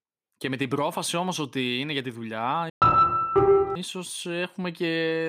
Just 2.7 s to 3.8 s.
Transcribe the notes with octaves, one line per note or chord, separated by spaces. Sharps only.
E6
G4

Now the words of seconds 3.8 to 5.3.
ίσως έχουμε και